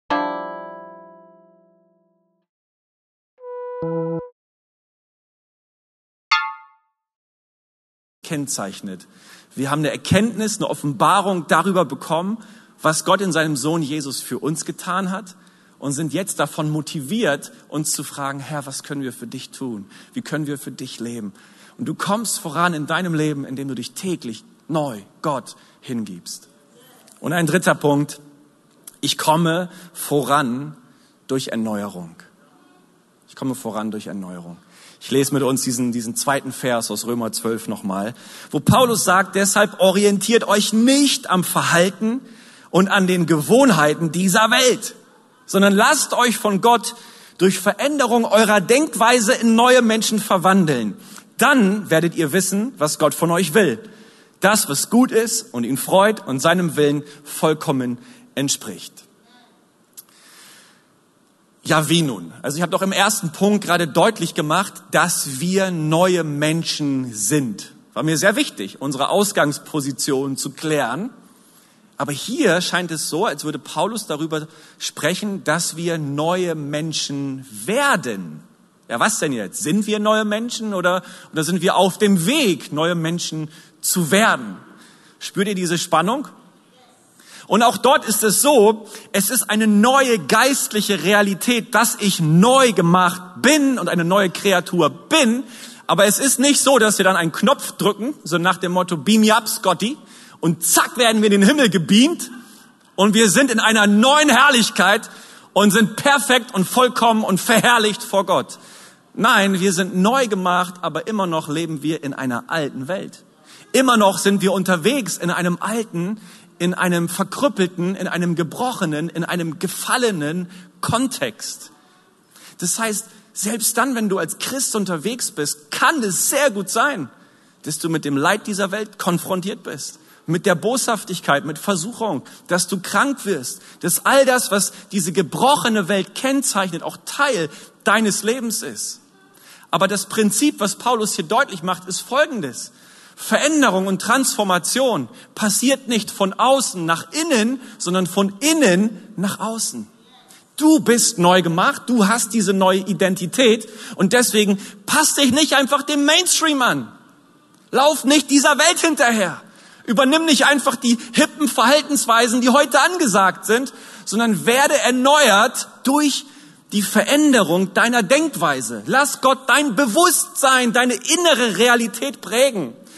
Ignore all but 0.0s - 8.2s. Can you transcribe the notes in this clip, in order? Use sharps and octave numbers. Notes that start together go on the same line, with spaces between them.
F3 G3 D4 E4
B4
E3
A5 C#6 D#6 F6 C7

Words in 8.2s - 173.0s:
kennzeichnet. Wir haben eine Erkenntnis, eine Offenbarung darüber bekommen, was Gott in seinem Sohn Jesus für uns getan hat und sind jetzt davon motiviert, uns zu fragen, Herr, was können wir für dich tun? Wie können wir für dich leben? Und du kommst voran in deinem Leben, indem du dich täglich neu Gott hingibst. Und ein dritter Punkt, ich komme voran durch Erneuerung. Ich komme voran durch Erneuerung. Ich lese mit uns diesen, diesen zweiten Vers aus Römer 12 nochmal, wo Paulus sagt, deshalb orientiert euch nicht am Verhalten und an den Gewohnheiten dieser Welt, sondern lasst euch von Gott durch Veränderung eurer Denkweise in neue Menschen verwandeln. Dann werdet ihr wissen, was Gott von euch will. Das, was gut ist und ihn freut und seinem Willen vollkommen entspricht. Ja, wie nun? Also ich habe doch im ersten Punkt gerade deutlich gemacht, dass wir neue Menschen sind. War mir sehr wichtig, unsere Ausgangsposition zu klären. Aber hier scheint es so, als würde Paulus darüber sprechen, dass wir neue Menschen werden. Ja, was denn jetzt? Sind wir neue Menschen oder, oder sind wir auf dem Weg, neue Menschen zu werden? Spürt ihr diese Spannung? Und auch dort ist es so, es ist eine neue geistliche Realität, dass ich neu gemacht bin und eine neue Kreatur bin. Aber es ist nicht so, dass wir dann einen Knopf drücken, so nach dem Motto Beam me up, Scotty, und zack werden wir in den Himmel gebeamt und wir sind in einer neuen Herrlichkeit und sind perfekt und vollkommen und verherrlicht vor Gott. Nein, wir sind neu gemacht, aber immer noch leben wir in einer alten Welt. Immer noch sind wir unterwegs in einem alten, in einem verkrüppelten, in einem gebrochenen, in einem gefallenen Kontext. Das heißt, selbst dann, wenn du als Christ unterwegs bist, kann es sehr gut sein, dass du mit dem Leid dieser Welt konfrontiert bist. Mit der Boshaftigkeit, mit Versuchung, dass du krank wirst, dass all das, was diese gebrochene Welt kennzeichnet, auch Teil deines Lebens ist. Aber das Prinzip, was Paulus hier deutlich macht, ist folgendes. Veränderung und Transformation passiert nicht von außen nach innen, sondern von innen nach außen. Du bist neu gemacht, du hast diese neue Identität und deswegen passt dich nicht einfach dem Mainstream an. Lauf nicht dieser Welt hinterher. Übernimm nicht einfach die hippen Verhaltensweisen, die heute angesagt sind, sondern werde erneuert durch die Veränderung deiner Denkweise. Lass Gott dein Bewusstsein, deine innere Realität prägen.